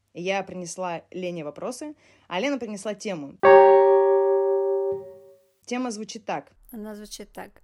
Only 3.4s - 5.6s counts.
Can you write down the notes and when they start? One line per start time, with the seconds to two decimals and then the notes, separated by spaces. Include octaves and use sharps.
3.43 G4 C#5 A#5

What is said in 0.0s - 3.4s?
Я принесла Лене вопросы, а Лена принесла тему.